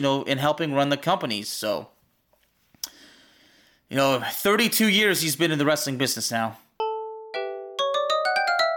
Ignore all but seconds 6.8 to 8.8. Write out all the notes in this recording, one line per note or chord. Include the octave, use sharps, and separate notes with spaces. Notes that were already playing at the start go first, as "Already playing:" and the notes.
Already playing: A4 A5
G4 B4 E5 G5
C#5 C#6
D5 D6
D#5 D#6
F#5 F#6
G5 G6
F5 F6
E5 E6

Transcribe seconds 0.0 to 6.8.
you know, in helping run the companies. So, you know, 32 years he's been in the wrestling business now.